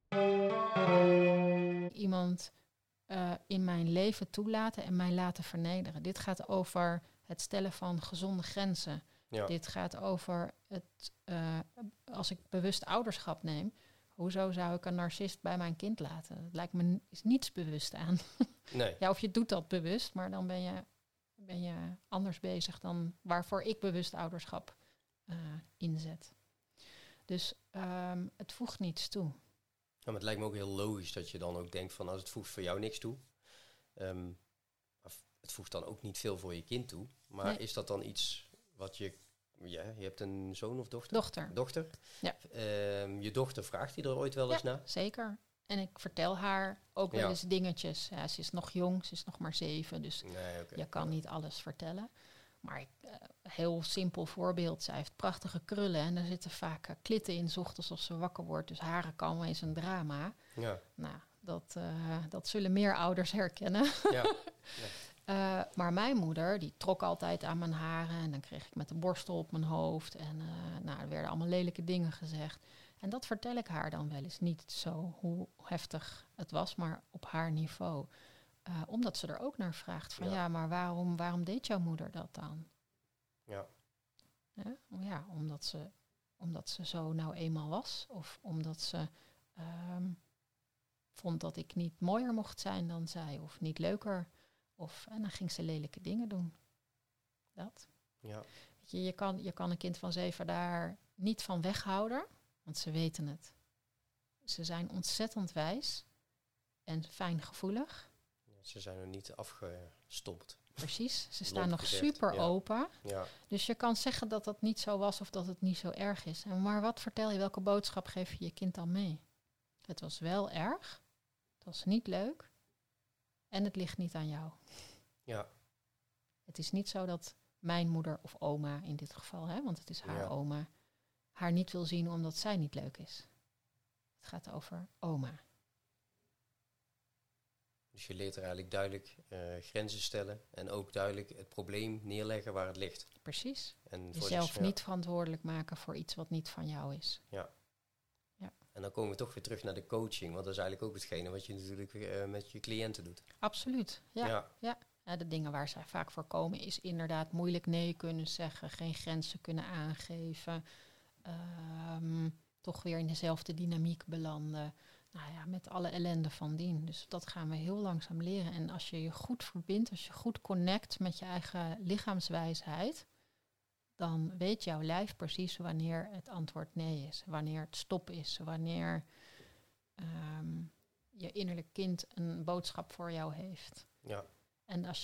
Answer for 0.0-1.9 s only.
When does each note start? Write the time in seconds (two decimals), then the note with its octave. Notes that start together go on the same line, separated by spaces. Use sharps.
0.12 G3
0.50 A3
0.76 F#3
0.87 F3